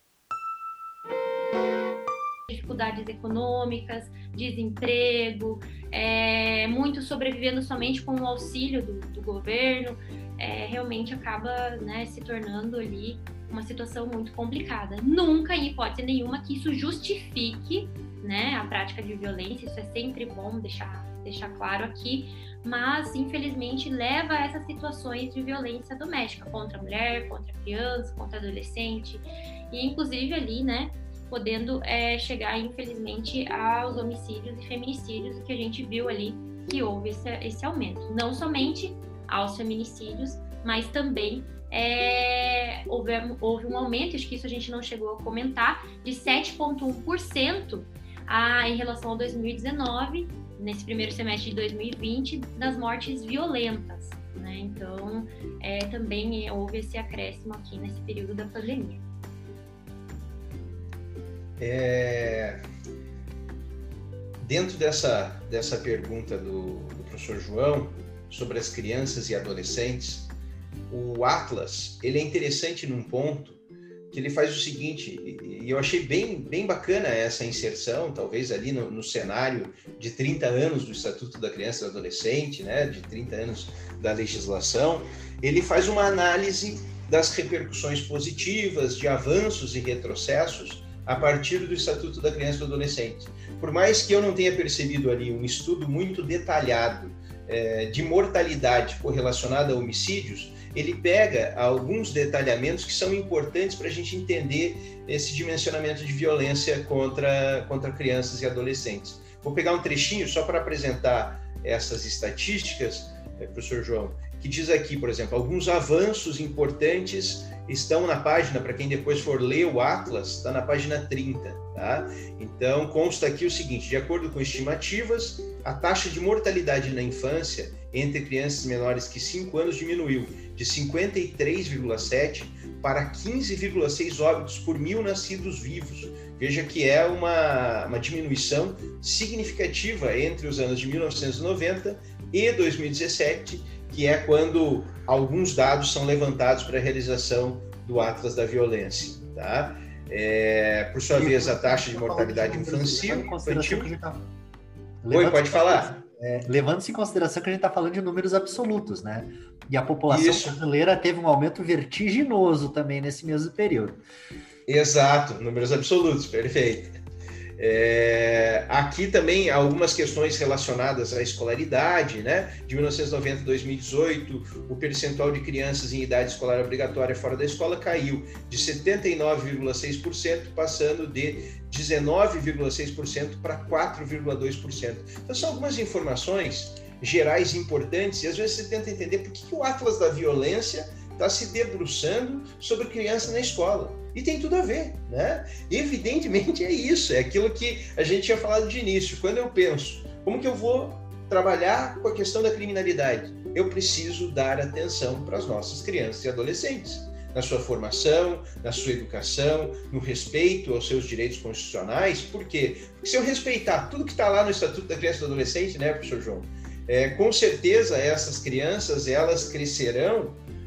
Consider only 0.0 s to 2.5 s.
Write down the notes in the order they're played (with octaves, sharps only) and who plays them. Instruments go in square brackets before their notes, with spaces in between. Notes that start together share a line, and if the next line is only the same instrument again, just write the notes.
[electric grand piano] E6
[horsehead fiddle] A#4 C5
[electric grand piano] A3 F#4 B4
D6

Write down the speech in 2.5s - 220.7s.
dificuldades econômicas, desemprego, é, muito sobrevivendo somente com o auxílio do, do governo, é, realmente acaba né, se tornando ali uma situação muito complicada. Nunca, em hipótese nenhuma, que isso justifique né, a prática de violência, isso é sempre bom deixar, deixar claro aqui, mas infelizmente leva a essas situações de violência doméstica contra a mulher, contra a criança, contra adolescente, e inclusive ali, né, podendo é, chegar, infelizmente, aos homicídios e feminicídios, que a gente viu ali que houve esse, esse aumento. Não somente aos feminicídios, mas também é, houve, houve um aumento, acho que isso a gente não chegou a comentar, de 7,1% em relação a 2019, nesse primeiro semestre de 2020, das mortes violentas. Né? Então, é, também houve esse acréscimo aqui nesse período da pandemia. É... Dentro dessa, dessa pergunta do, do professor João sobre as crianças e adolescentes, o Atlas ele é interessante num ponto que ele faz o seguinte, e eu achei bem, bem bacana essa inserção, talvez ali no, no, cenário de 30 anos do Estatuto da Criança e do Adolescente, né, de 30 anos da legislação, ele faz uma análise das repercussões positivas, de avanços e retrocessos a partir do Estatuto da Criança e do Adolescente. Por mais que eu não tenha percebido ali um estudo muito detalhado é, de mortalidade correlacionada a homicídios, ele pega alguns detalhamentos que são importantes para a gente entender esse dimensionamento de violência contra, contra crianças e adolescentes. Vou pegar um trechinho só para apresentar essas estatísticas, é, professor João, que diz aqui, por exemplo, alguns avanços importantes estão na página, para quem depois for ler o Atlas, está na página 30. Tá? Então, consta aqui o seguinte: de acordo com estimativas, a taxa de mortalidade na infância entre crianças menores que 5 anos diminuiu de 53,7 para 15,6 óbitos por mil nascidos vivos. Veja que é uma, uma diminuição significativa entre os anos de 1990 e 2017 que é quando alguns dados são levantados para a realização do Atlas da Violência. Tá? É, por sua vez, a taxa de mortalidade infantil. infantil... Tá... Oi, pode falar. É, Levando-se em consideração que a gente está falando de números absolutos, né? E a população Isso. brasileira teve um aumento vertiginoso também nesse mesmo período. Exato, números absolutos, perfeito. É, aqui também algumas questões relacionadas à escolaridade, né? De 1990 a 2018, o percentual de crianças em idade escolar obrigatória fora da escola caiu de 79,6%, passando de 19,6% para 4,2%. Então são algumas informações gerais importantes e às vezes você tenta entender por que, o Atlas da Violência está se debruçando sobre criança na escola. E tem tudo a ver, né? Evidentemente é isso, é aquilo que a gente tinha falado de início. Quando eu penso, como que eu vou trabalhar com a questão da criminalidade? Eu preciso dar atenção para as nossas crianças e adolescentes, na sua formação, na sua educação, no respeito aos seus direitos constitucionais. Por quê? Porque se eu respeitar tudo que está lá no Estatuto da Criança e do Adolescente, né, professor João? É, com certeza essas crianças elas crescerão